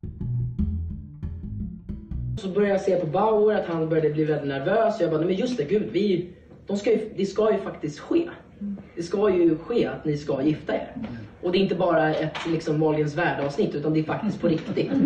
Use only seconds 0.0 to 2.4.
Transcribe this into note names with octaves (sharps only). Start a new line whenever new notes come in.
D#2
B2
E3
E2
D3
E2
G#1
F3
E4
B1